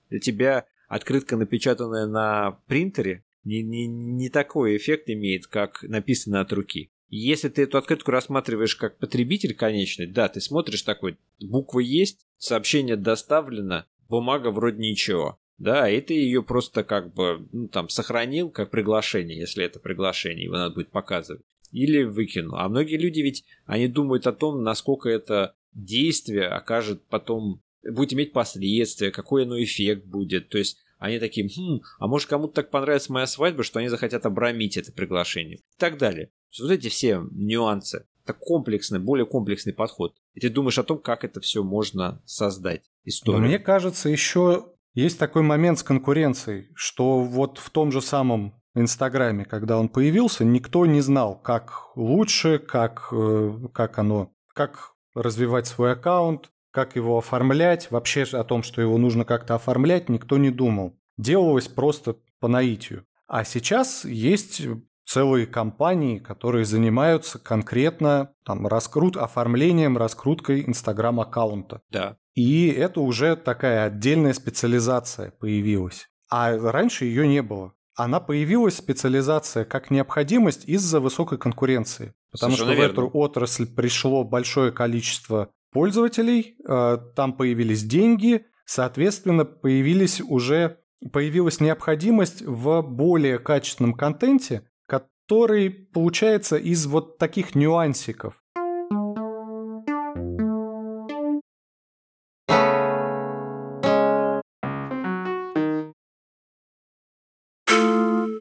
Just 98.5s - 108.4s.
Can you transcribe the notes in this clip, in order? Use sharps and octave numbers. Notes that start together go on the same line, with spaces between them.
F4
G#3
A3
D4
F2
A3
D4
C#3 A3 B3 C#4
G#3 C#4
C#2
C4
F#3
F#4
D#3
A3 E4 F4 A4 D#6